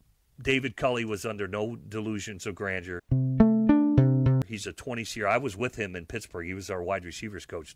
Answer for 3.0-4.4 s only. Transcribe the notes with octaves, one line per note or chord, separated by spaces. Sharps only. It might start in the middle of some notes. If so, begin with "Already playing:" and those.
C3
A3
D4
C3
C3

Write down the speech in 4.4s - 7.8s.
He's a 20 year. I was with him in Pittsburgh. He was our wide receivers coach.